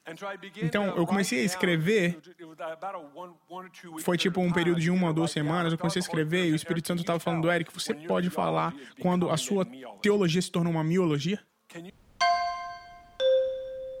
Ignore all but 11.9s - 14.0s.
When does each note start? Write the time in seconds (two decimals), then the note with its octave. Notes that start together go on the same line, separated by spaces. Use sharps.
12.21 F5 C6 G6
13.20 C5